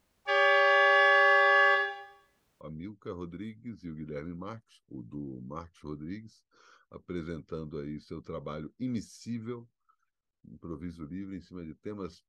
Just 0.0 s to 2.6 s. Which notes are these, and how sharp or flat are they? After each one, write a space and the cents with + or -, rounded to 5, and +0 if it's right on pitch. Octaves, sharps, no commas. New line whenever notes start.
G4 +35 C#5 +35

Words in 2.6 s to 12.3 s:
Amilcar Rodrigues e o Guilherme Marques, o do Marcos Rodrigues, apresentando aí seu trabalho imissível, improviso livre em cima de temas